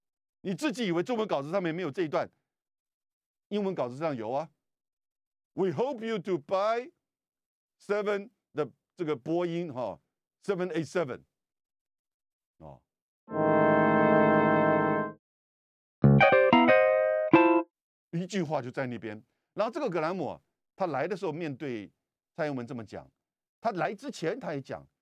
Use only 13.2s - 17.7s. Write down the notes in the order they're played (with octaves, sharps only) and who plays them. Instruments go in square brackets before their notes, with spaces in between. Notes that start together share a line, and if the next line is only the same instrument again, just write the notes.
[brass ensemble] A1 D#3 G#3 A3 A4 C5
[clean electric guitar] C#2
C#5 D#5 F#5 G5
G4 C5 D5
B3 E4 F5 A#5
C5 D#5 F#5
E4 F4 C5 A5